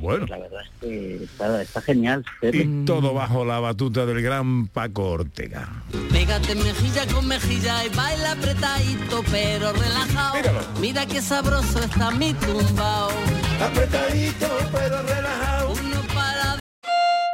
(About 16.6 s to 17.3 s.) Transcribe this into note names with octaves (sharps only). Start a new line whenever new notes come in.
F5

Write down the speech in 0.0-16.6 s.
Bueno. Pues la verdad es que está, está genial. Pepe. Y todo bajo la batuta del gran Paco Ortega. Pégate mejilla con mejilla y baila apretadito pero relajado. Mira qué sabroso está mi tumbao. Apretadito pero relajado.